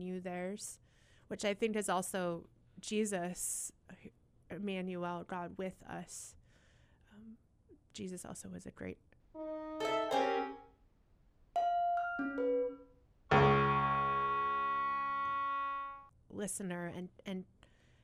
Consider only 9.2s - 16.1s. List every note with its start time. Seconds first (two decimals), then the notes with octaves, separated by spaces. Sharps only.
9.36 D#4
9.80 A4 D#5 E5
10.11 C4 C#4 G4 A#4
11.56 F5
11.97 F6
12.19 C#4
12.38 B4
13.31 C#2 C#4